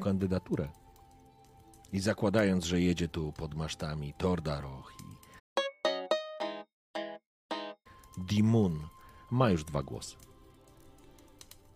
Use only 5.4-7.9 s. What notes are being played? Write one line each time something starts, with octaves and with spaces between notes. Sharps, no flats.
C#5
F#3 C#4 D#5
D#5
E3 G#3 D#4
E3 G#3
E3 G#3 D#4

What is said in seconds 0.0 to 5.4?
kandydaturę i zakładając, że jedzie tu pod masztami Tordaroch i